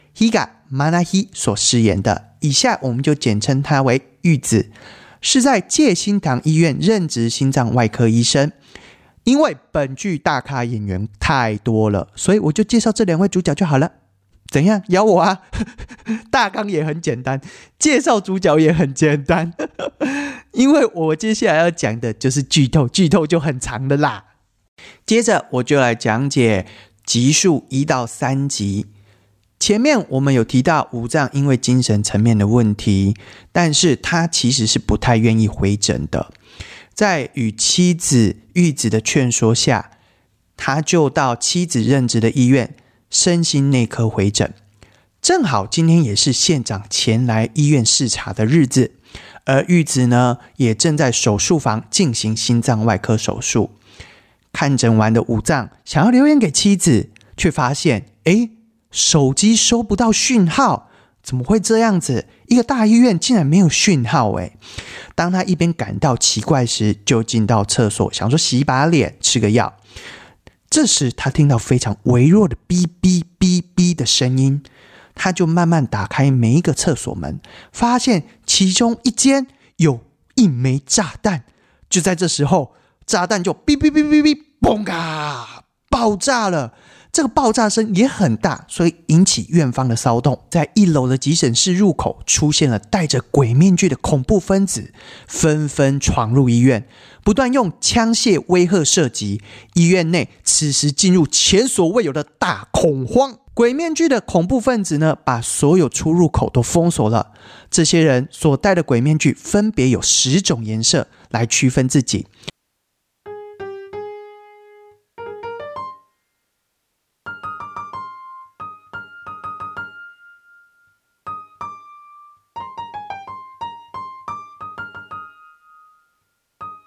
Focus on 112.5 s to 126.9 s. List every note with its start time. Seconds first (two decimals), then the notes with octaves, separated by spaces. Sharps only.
113.26 G#4
113.60 G4
113.93 G#4
115.18 A#4
115.26 G#4
115.43 A#4
115.60 D5
115.76 C6
117.26 F6
117.43 D#6
117.60 D6
117.76 D6
117.93 C6
118.60 D#6
118.93 F6
119.27 D#6
119.44 D#6
119.60 D#6
119.77 F6
121.27 D#6
121.61 D6
122.56 A#5
122.60 C6
122.78 A#5
122.94 G#5
123.10 G5
123.27 C6
123.61 A#5
123.94 C6
124.28 D6
124.61 D#6
124.78 F6
124.95 F6
125.11 D#6
126.61 D#6